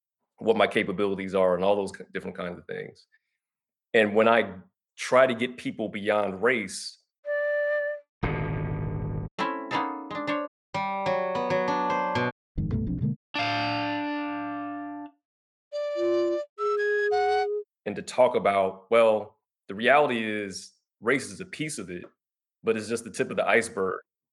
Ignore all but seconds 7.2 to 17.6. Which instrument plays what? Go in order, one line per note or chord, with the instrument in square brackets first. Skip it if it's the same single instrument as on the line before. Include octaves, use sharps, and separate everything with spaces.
[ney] D5
[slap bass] D#1 G#1 B2 D3
[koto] A3 C4 C#4 E4 E5
A#3 B3 C#4 D#4 G#4 A4
G#3 D4
D4 C5 C#5
[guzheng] G3
F#3
B3
F#3
D4
C5
B2
[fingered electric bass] E1 F2 G#2 D#3
C2 G2 B2 A3
F1 B1 F2 D4
B2 D3 G#3 A#3
[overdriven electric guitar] D4 F5
[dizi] D5
[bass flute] F4
[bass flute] G#4 [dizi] E6
[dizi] G#6
F#5